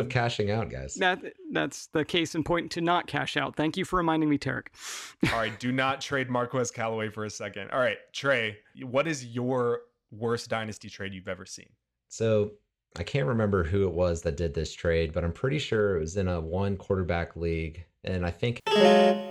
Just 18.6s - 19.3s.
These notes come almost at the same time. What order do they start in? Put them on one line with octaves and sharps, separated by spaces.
A4 G#4 G#3 F#3 F4